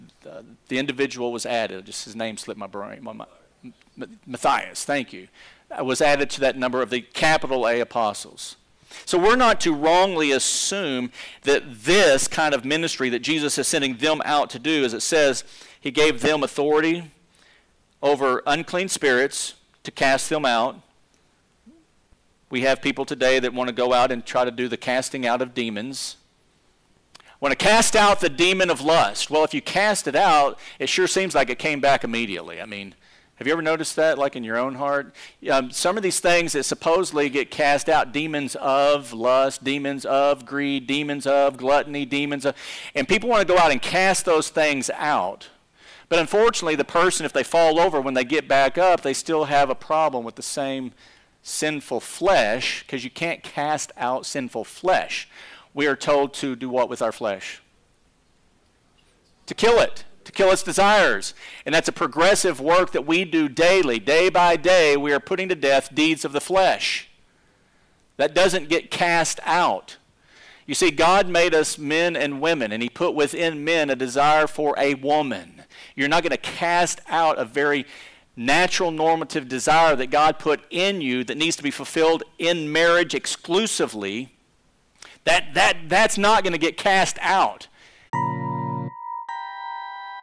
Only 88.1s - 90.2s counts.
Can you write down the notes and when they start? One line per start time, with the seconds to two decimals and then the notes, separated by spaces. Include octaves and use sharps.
88.13 A#2 C#3 F3 A#5 B5
89.29 G5 A#5 B5